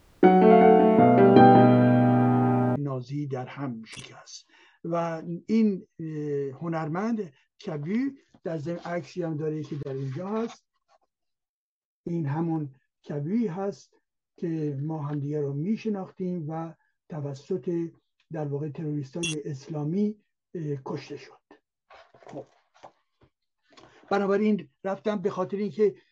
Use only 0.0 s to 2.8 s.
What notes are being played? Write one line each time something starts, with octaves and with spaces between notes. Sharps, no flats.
F#3 F#5
A3
F5
A3 F#5
A3
B2 F5
G3
B2 G5
B2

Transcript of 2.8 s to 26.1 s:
نازی در هم شکست. و این هنرمند کبی در زمین عکسی هم داره که در اینجا هست. این همون کبی هست که ما همدیگه رو میشناختیم و توسط در واقع تروریست های اسلامی کشته شد. خب. بنابراین رفتم به خاطر اینکه